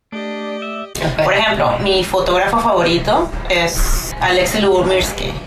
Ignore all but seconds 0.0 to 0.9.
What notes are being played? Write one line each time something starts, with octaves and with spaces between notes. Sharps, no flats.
A3 D4 G4 D5 D#5
E5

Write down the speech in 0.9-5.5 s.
Por ejemplo, mi fotógrafo favorito es Alexei Lubomirsky.